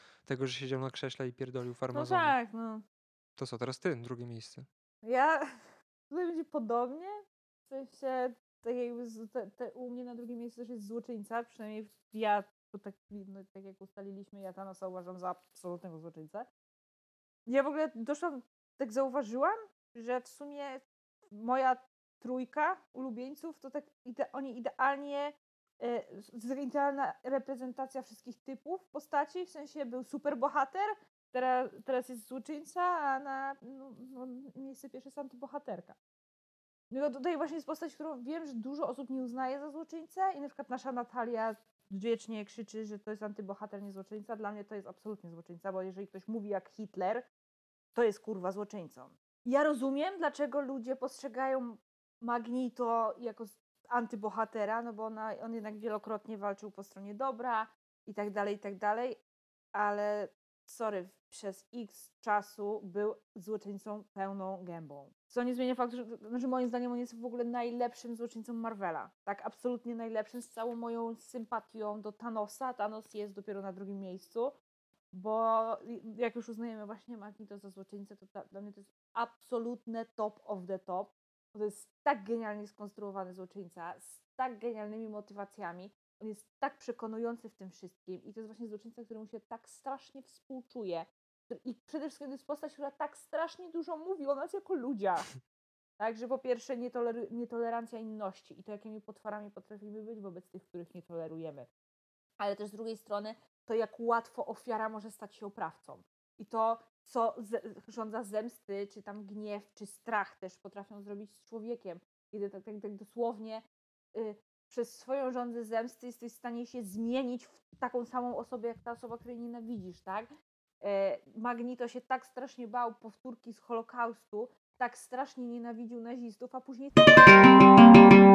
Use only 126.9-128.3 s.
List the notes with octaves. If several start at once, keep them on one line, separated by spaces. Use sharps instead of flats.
D#5
D5
C5
G3 A#4
C4
G3
A#3
G3
G3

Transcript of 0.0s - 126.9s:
tego, że siedział na krześle i pierdolił No farmazony. tak, no. To co, teraz ty, drugie miejsce. Ja tutaj będzie podobnie. W sensie, tak jakby z, te, te, u mnie na drugim miejscu też jest złoczyńca, przynajmniej ja, bo tak, no, tak jak ustaliliśmy, ja Thanosa uważam za absolutnego złoczyńcę. Ja w ogóle doszłam, tak zauważyłam, że w sumie moja trójka ulubieńców to tak ide, oni idealnie z- idealna reprezentacja wszystkich typów postaci, w sensie był super bohater, teraz, teraz jest złoczyńca, a na no, no, miejsce pierwsze jest antybohaterka. No tutaj właśnie jest postać, którą wiem, że dużo osób nie uznaje za złoczyńcę i na przykład nasza Natalia wiecznie krzyczy, że to jest antybohater, nie złoczyńca. Dla mnie to jest absolutnie złoczyńca, bo jeżeli ktoś mówi jak Hitler, to jest kurwa złoczyńcą. Ja rozumiem, dlaczego ludzie postrzegają Magnito jako antybohatera, no bo ona, on jednak wielokrotnie walczył po stronie dobra i tak dalej, i tak dalej, ale sorry, przez x czasu był złoczyńcą pełną gębą. Co nie zmienia faktu, że znaczy moim zdaniem on jest w ogóle najlepszym złoczyńcą Marvela. Tak, absolutnie najlepszym, z całą moją sympatią do Thanosa. Thanos jest dopiero na drugim miejscu, bo jak już uznajemy właśnie Magneto za złoczyńcę, to dla mnie to jest absolutne top of the top. To jest tak genialnie skonstruowany złoczyńca, z tak genialnymi motywacjami. On jest tak przekonujący w tym wszystkim i to jest właśnie złoczyńca, któremu się tak strasznie współczuje. I przede wszystkim to jest postać, która tak strasznie dużo mówi o nas jako ludziach. Tak, że po pierwsze nietoleru- nietolerancja inności i to, jakimi potworami potrafimy być wobec tych, których nie tolerujemy. Ale też z drugiej strony to, jak łatwo ofiara może stać się oprawcą. I to, co z- zemsty, czy tam gniew, czy strach też potrafią zrobić z człowiekiem. Kiedy tak, tak, tak dosłownie y, przez swoją żądzę zemsty jesteś w stanie się zmienić w taką samą osobę, jak ta osoba, której nienawidzisz, tak? E, Magnito się tak strasznie bał powtórki z Holokaustu, tak strasznie nienawidził nazistów, a później